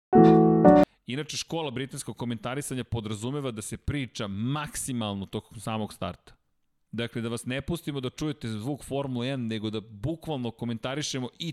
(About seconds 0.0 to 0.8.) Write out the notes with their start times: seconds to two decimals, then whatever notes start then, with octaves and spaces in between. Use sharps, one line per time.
0.13 E3 A3 F#4
0.64 F#3 D4 F#4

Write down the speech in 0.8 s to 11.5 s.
inače škola britanskog komentarisanja podrazumeva da se priča maksimalno tokom samog starta. Dakle, da vas ne pustimo da čujete zvuk Formule 1, nego da bukvalno komentarišemo i